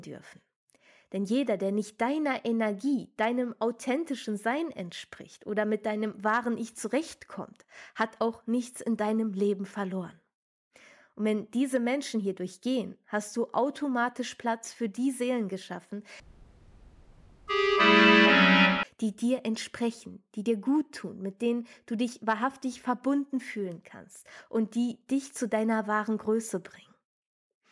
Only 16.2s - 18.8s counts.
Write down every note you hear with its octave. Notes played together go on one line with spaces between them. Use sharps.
G4 G#4
G3 A3 E4 G#4
F#3 G3 C4 C#4